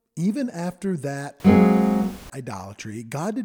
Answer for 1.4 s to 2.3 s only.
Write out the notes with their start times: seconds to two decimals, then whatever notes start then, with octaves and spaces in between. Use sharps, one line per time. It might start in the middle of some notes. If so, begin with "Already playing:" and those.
1.44 F#3 G#3 A#3 C4 G#4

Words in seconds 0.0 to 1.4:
even after that